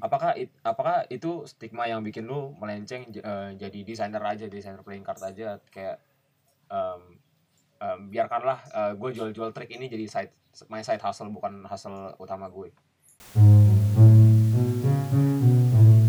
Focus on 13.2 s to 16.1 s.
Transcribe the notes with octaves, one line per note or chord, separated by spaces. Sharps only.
G#2
F#2
A2
B2
C#3
C#3
B2
A2